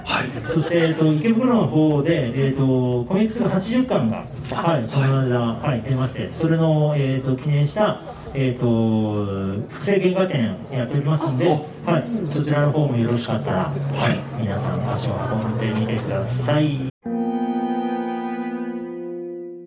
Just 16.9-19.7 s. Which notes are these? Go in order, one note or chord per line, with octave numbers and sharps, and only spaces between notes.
F3 A#3 B3 D#4 G#4 G5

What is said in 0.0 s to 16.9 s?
はい。そして、えっと、池袋の方で、えっと、コミックス80巻が、はい、その間、はい、出まして、それの、えっと、記念した、えっと、複製原画展やっておりますんで、はい、そちらの方もよろしかったら、はい、皆さん足を運んでみてください。